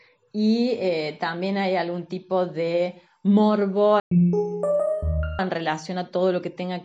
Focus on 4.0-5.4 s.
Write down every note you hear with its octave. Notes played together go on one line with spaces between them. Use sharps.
F3
G#4
D5
D#5
D#2
F6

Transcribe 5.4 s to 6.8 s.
en relación a todo lo que tenga